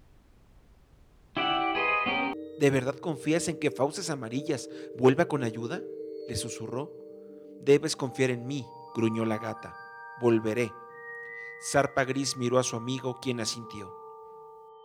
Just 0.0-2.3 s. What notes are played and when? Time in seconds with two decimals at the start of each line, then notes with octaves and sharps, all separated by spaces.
1.37 E4 G4 D5 E5 F#5
1.75 G#4 B4 C5 D#5
2.06 B3 C#4 G4 A#4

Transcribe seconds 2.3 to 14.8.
¿de verdad confías en que Fauces Amarillas vuelva con ayuda? le susurró. Debes confiar en mí, gruñó la gata volveré. Zarpa Gris miró a su amigo, quien asintió.